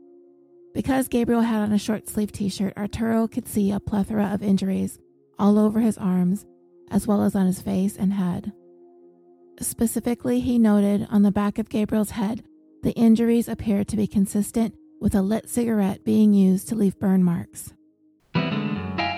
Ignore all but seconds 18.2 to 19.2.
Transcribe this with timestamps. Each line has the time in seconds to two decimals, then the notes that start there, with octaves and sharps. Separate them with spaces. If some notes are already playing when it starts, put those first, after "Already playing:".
18.35 E3 G3 B3 C4 E4
18.52 D3 G#3 A3
18.76 F#2
18.98 E4 D#5 F5 G5 G#5